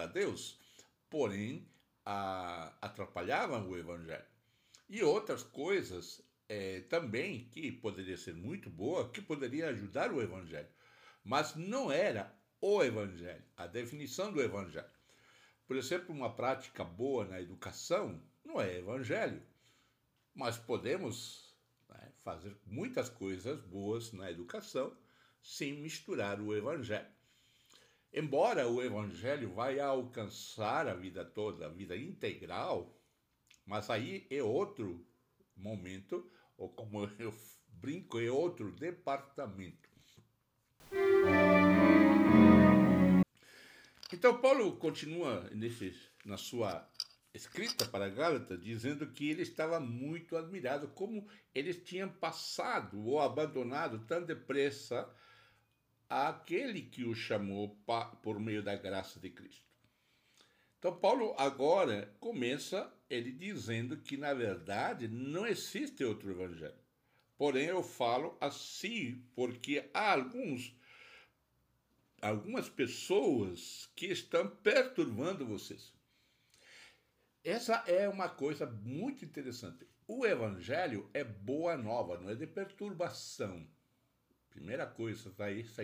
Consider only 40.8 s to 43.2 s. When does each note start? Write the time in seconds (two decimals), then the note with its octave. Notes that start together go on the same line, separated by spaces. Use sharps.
40.93 F4 G4
41.23 F#2 D4 D5 E5
41.69 G#3 C#4 D#4 E4
42.22 F2 C3 G3 A3 B3 D#4
42.78 F#3 C#4